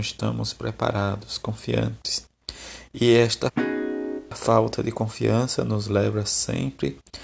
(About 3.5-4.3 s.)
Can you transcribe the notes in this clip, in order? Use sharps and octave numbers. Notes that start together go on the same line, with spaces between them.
B3 C#4 D#4 F#4 G#4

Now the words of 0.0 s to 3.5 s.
estamos preparados, confiantes. E esta